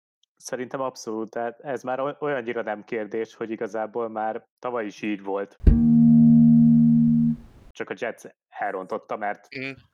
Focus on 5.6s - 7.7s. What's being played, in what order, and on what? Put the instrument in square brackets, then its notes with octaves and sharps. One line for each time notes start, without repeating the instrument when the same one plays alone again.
[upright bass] D#3 A#3